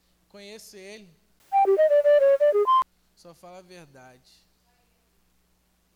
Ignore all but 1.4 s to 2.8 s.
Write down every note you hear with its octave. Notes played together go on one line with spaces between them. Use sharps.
G5
G4
D#5
D5
D5
C#5
D5
G#4
C6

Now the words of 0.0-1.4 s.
Conheço ele,